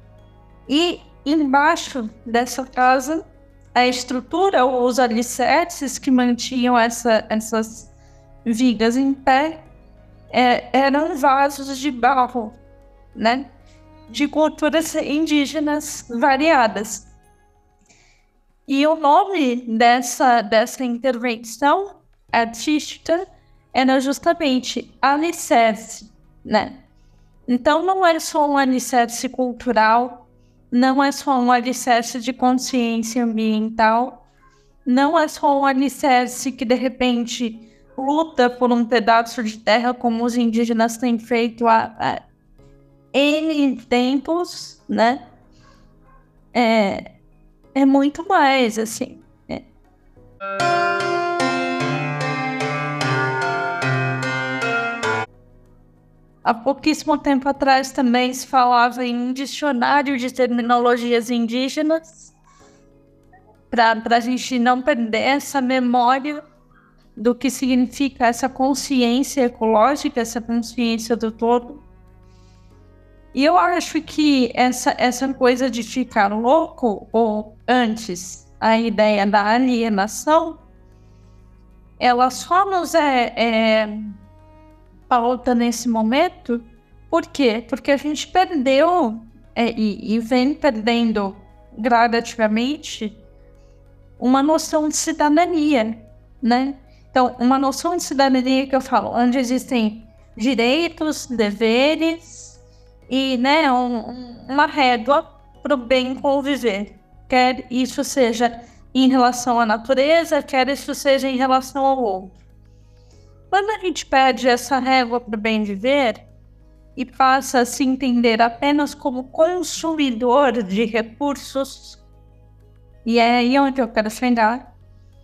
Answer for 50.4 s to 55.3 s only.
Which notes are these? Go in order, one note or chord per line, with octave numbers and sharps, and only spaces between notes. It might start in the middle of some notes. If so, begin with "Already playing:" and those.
Already playing: G3
F4
F4
C4
D3
C4
D3
C3
F3
C3
C4
A#3
A2